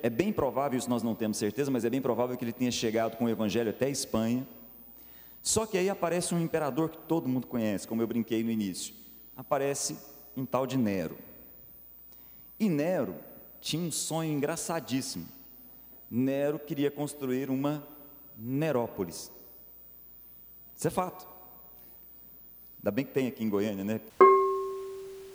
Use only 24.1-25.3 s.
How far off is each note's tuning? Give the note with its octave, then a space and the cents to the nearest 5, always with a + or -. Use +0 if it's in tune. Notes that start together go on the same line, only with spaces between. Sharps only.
G4 -25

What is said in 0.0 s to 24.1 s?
É bem provável, isso nós não temos certeza, mas é bem provável que ele tenha chegado com o evangelho até a Espanha. Só que aí aparece um imperador que todo mundo conhece, como eu brinquei no início. Aparece um tal de Nero. E Nero tinha um sonho engraçadíssimo. Nero queria construir uma Nerópolis. Isso é fato. Ainda bem que tem aqui em Goiânia, né?